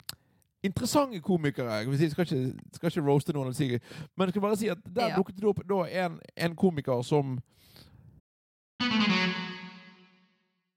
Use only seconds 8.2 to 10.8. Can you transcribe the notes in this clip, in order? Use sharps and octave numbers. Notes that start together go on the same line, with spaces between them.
B3
A3
G#3
F#3